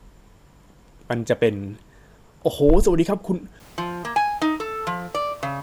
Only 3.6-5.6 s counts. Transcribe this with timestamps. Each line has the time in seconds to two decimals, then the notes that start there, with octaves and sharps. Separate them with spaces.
3.78 F3
4.05 A#3
4.16 G#5
4.42 D#4
4.60 A4
4.87 F3
5.15 D5
5.43 C#3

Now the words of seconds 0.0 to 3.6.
มันจะเป็นโอ้โห สวัสดีครับ คุณ